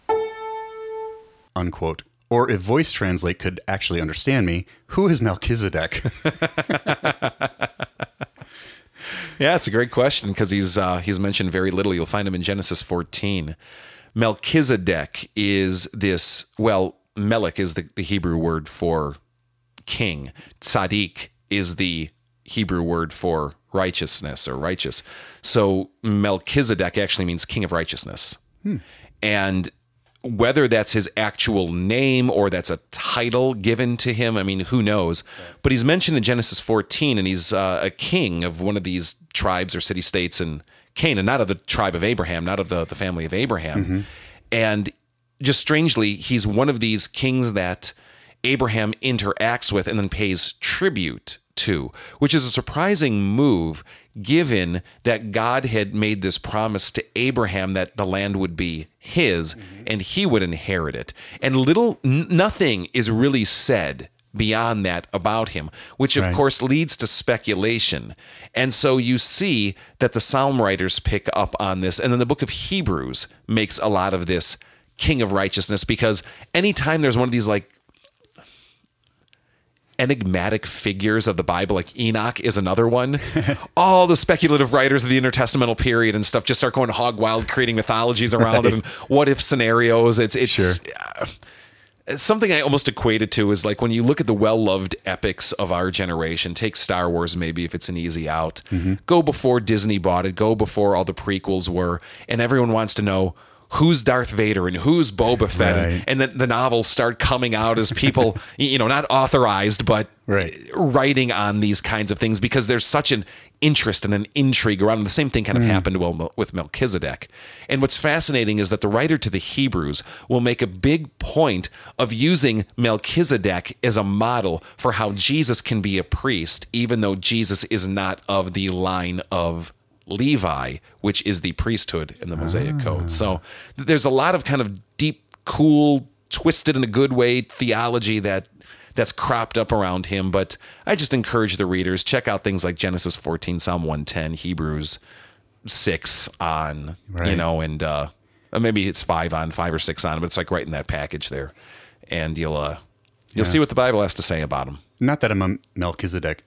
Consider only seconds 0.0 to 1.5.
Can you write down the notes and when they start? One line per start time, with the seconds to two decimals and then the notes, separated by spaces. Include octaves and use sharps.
0.09 A4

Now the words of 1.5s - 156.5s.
unquote, Or if voice translate could actually understand me, who is Melchizedek? Yeah, it's a great question because he's uh, he's mentioned very little. You'll find him in Genesis 14. Melchizedek is this. Well, Melech is the, the Hebrew word for king. Tzaddik is the Hebrew word for righteousness or righteous. So Melchizedek actually means king of righteousness. And whether that's his actual name or that's a title given to him, I mean, who knows? But he's mentioned in Genesis 14, and he's uh, a king of one of these tribes or city states in Canaan, not of the tribe of Abraham, not of the, the family of Abraham. And just strangely, he's one of these kings that Abraham interacts with and then pays tribute to, which is a surprising move given that God had made this promise to Abraham that the land would be his mm-hmm. and he would inherit it. And little, n- nothing is really said beyond that about him, which of Right. course leads to speculation. And so you see that the psalm writers pick up on this. And then the book of Hebrews makes a lot of this king of righteousness because anytime there's one of these like enigmatic figures of the Bible, like Enoch is another one. All the speculative writers of the intertestamental period and stuff just start going hog wild, creating mythologies around it and what if scenarios. It's it's Sure. uh, something I almost equated to is like when you look at the well loved epics of our generation, take Star Wars maybe if it's an easy out, go before Disney bought it, go before all the prequels were, and everyone wants to know who's Darth Vader and who's Boba Fett, Right. and then the novels start coming out as people, you know, not authorized, but Right. writing on these kinds of things because there's such an interest and an intrigue around. it. The same thing kind of mm. happened well with Melchizedek. And what's fascinating is that the writer to the Hebrews will make a big point of using Melchizedek as a model for how Jesus can be a priest, even though Jesus is not of the line of Levi, which is the priesthood in the Mosaic Code. So there's a lot of kind of deep, cool, twisted in a good way theology that that's cropped up around him. But I just encourage the readers check out things like Genesis 14, Psalm 110, Hebrews 6 on, you know, and uh, maybe it's five on, five or six on, but it's like right in that package there, and you'll uh, you'll see what the Bible has to say about him. Not that I'm a Melchizedek